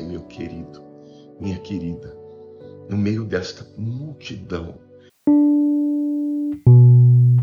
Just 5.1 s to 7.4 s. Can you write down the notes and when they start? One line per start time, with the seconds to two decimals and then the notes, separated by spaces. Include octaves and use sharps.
5.27 D4
6.67 B2